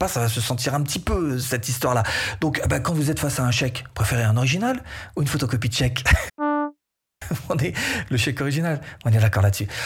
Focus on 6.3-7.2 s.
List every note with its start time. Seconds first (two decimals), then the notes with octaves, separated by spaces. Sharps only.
6.40 D4